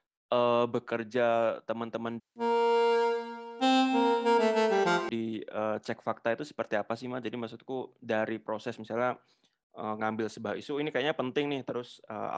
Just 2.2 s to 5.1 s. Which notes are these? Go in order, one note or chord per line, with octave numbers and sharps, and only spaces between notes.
A#3
C4
A#3
A#3
A3
A3
G3
F3